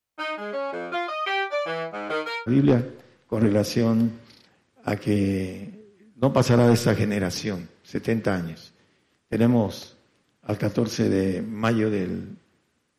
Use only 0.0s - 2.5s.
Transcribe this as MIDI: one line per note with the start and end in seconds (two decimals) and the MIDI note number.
0.19 0.33 63
0.38 0.52 56
0.53 0.70 61
0.72 0.88 41
0.92 1.05 65
1.08 1.23 75
1.27 1.43 67
1.51 1.63 74
1.66 1.84 52
1.92 2.06 44
2.10 2.20 51
2.26 2.37 70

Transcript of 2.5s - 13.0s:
Biblia con relación a que no pasará de esta generación, 70 años. Tenemos al 14 de mayo del